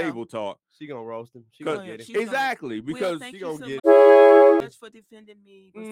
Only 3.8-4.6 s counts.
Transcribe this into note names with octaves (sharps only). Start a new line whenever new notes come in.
E4 G#4 C#5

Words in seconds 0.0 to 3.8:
table talk. She gonna roast him. She 'Cause- gonna get it. She's gonna- exactly Will, because thank she you gonna so get it.